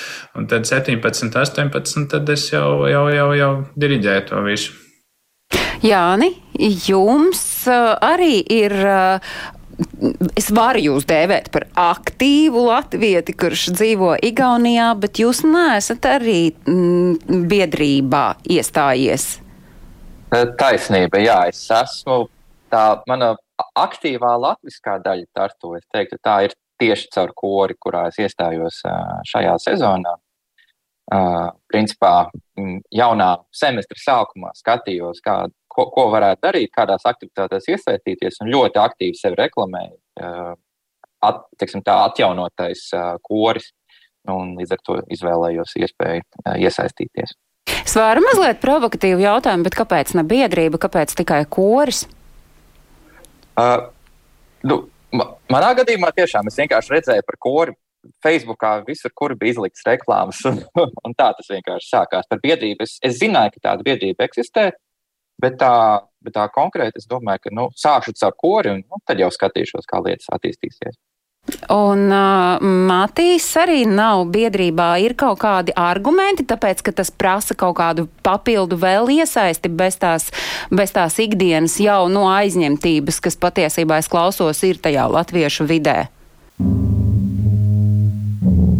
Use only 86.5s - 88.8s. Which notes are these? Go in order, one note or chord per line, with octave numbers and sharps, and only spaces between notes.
D#1 G#2 G3 C4
G#2
E2 B2 F#3